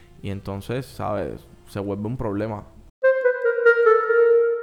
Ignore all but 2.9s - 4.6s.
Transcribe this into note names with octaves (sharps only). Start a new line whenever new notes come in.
C5
B4
A#4
A#4
A4
A#4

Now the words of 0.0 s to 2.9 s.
Y entonces, ¿sabes? Se vuelve un problema.